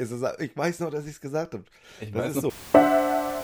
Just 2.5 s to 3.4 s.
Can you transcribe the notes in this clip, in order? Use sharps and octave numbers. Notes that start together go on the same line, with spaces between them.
D4 C5 E5 F#5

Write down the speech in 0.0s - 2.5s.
Ist es, ich weiß noch, dass ich es gesagt habe. Ich das weiß noch so.